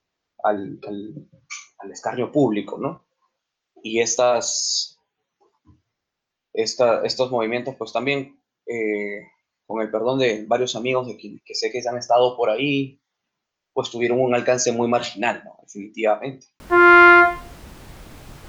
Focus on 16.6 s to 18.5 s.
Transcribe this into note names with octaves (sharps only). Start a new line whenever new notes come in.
F4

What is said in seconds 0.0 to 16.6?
al, al, al escarnio público, ¿no? Y estas, estos movimientos, pues también, eh, con el perdón de varios amigos de que, sé que han estado por ahí, pues tuvieron un alcance muy marginal, ¿no? definitivamente.